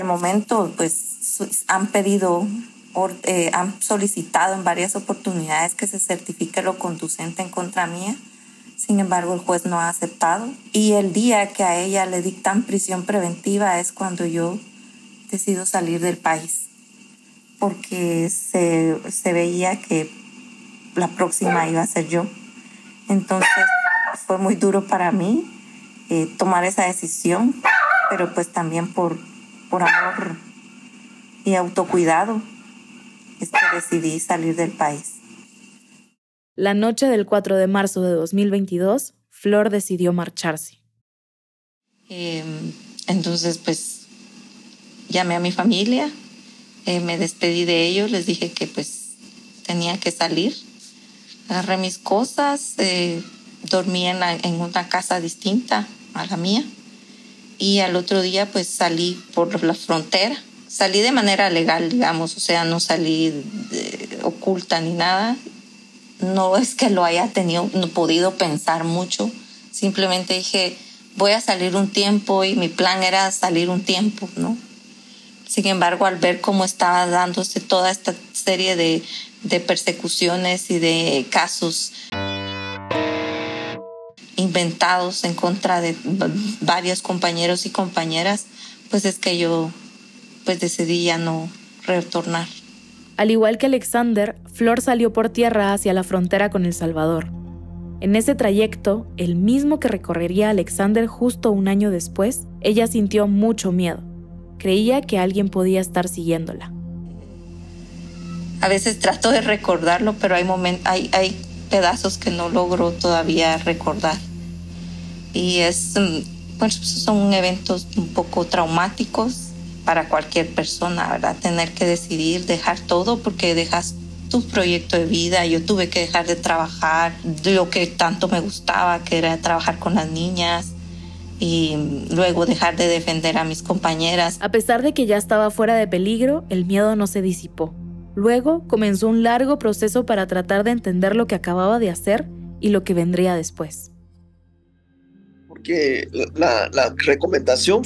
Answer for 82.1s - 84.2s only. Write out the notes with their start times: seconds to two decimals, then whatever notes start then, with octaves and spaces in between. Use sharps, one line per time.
82.13 G2 B4
82.91 A#2 G#3 D#4 A#4 C5 E5 B5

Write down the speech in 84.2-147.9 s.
inventados en contra de varios compañeros y compañeras, pues es que yo pues decidí ya no retornar. Al igual que Alexander, Flor salió por tierra hacia la frontera con El Salvador. En ese trayecto, el mismo que recorrería Alexander justo un año después, ella sintió mucho miedo. Creía que alguien podía estar siguiéndola. A veces trato de recordarlo, pero hay, hay, hay pedazos que no logro todavía recordar. Y es, mm, pues son eventos un poco traumáticos para cualquier persona, ¿verdad? Tener que decidir dejar todo porque dejas tu proyecto de vida. Yo tuve que dejar de trabajar lo que tanto me gustaba, que era trabajar con las niñas y luego dejar de defender a mis compañeras. A pesar de que ya estaba fuera de peligro, el miedo no se disipó. Luego comenzó un largo proceso para tratar de entender lo que acababa de hacer y lo que vendría después. Porque la, la recomendación